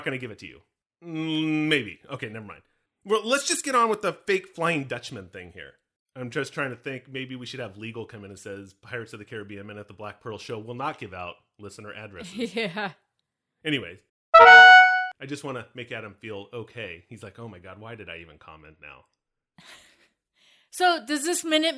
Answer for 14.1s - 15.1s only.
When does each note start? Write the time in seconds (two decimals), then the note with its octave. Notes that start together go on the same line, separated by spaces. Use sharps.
14.34 E5
14.40 A#4
14.45 F#5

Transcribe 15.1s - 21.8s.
I just want to make Adam feel okay. He's like, oh my God, why did I even comment now? So does this minute